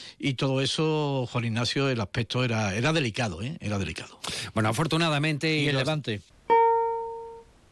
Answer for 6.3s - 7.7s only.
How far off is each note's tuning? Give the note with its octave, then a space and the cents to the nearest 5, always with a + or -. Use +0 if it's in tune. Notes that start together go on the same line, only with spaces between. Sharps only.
A#4 -25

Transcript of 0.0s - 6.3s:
y todo eso, Juan Ignacio, el aspecto era, era delicado, ¿eh? Era delicado. Bueno, afortunadamente. Y el los- Levante.